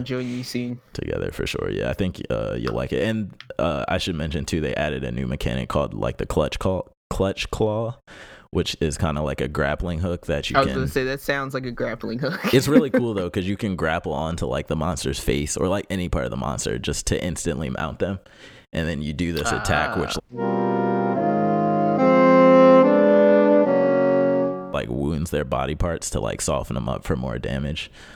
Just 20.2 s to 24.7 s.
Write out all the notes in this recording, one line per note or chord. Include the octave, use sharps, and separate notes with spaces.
B2 G3 C4 F4 A#4
G#2 D#3 G#3 C#4 F4
F3 G#3 C4
G#3 B3 D4
C#3 F#3 A#3 C#4